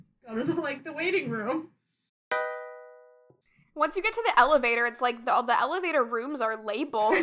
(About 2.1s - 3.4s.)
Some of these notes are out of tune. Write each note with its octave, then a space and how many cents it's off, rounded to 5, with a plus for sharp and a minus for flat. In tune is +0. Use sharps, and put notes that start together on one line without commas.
B4 +0 D#5 +0 G5 -5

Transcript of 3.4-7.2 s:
Once you get to the elevator, it's like the, the elevator rooms are labeled.